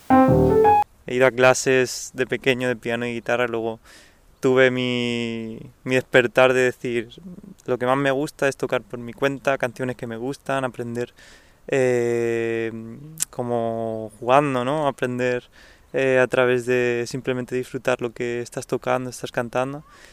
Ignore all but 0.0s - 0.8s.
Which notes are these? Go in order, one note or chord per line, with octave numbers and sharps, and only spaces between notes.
C4
D#1
A4
G#5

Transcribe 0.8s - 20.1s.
ido a clases de pequeño de piano y guitarra, luego tuve mi, mi despertar de decir, lo que más me gusta es tocar por mi cuenta, canciones que me gustan, aprender eh, como jugando, ¿no? Aprender eh, a través de simplemente disfrutar lo que estás tocando, estás cantando.